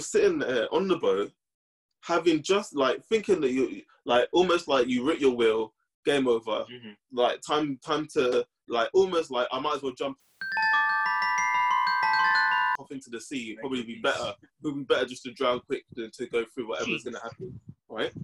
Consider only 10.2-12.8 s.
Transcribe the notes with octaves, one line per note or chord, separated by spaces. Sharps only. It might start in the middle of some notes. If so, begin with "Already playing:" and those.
G6
A6
A5
A6
D6
G6
B5 B6
B5 B6
B5 C7
B5
C6
G6
A5 B6
G6
C6
A6
F#6
B5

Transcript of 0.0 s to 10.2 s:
sitting there on the boat, having just like thinking that you like almost like you writ your will, game over. Mhm. Like time, time to like almost like I might as well jump